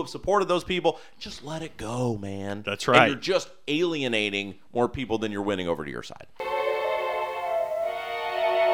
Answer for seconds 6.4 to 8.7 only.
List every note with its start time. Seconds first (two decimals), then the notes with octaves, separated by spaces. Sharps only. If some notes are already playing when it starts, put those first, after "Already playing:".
Already playing: F#4 A4 C5
6.50 C#5
6.66 D5
6.84 D#5
7.09 F5
7.34 F5
7.46 E5
7.59 D#5
7.71 E5
7.83 F#4 A#4 D#5 F5 F#5 A5
8.34 E5
8.50 E5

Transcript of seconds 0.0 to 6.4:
have supported those people, just let it go, man. That's And right. you're just alienating more people than you're winning over to your side.